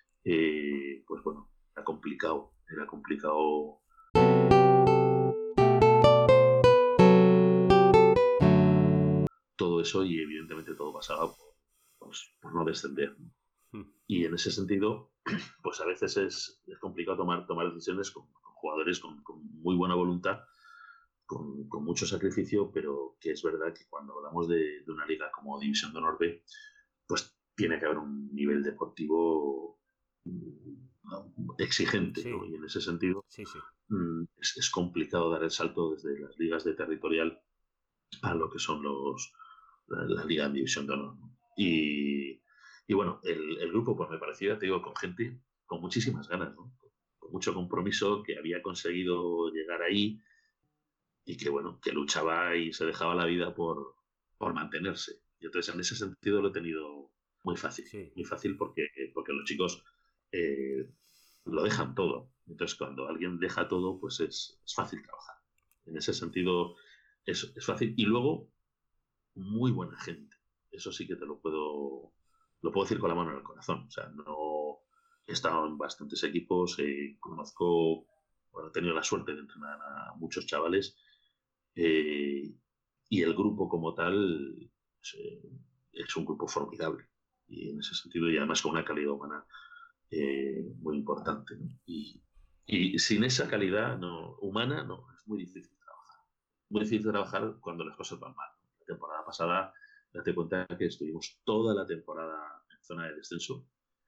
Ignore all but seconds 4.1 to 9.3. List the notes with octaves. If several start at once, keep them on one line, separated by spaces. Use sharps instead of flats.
C3 F#3 B3 A4
G4
A4
B2 A3 G4
A4
D5
C5
B4
C3 F#3 B3 A4
G4
A4
B4
F#2 D3 F#3 A3